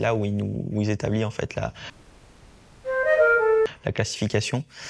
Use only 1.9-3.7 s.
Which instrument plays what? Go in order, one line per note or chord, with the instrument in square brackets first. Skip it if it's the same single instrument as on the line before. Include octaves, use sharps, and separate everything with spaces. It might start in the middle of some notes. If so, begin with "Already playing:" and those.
[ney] C5
D#5
A#4
A4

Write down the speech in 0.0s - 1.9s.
là où il nous où ils établissent en fait la,